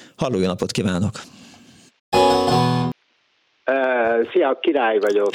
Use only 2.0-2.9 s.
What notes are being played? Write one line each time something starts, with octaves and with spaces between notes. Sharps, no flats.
F#2 F#3 B3 G#5
F#5
E2 B2 B3 F#5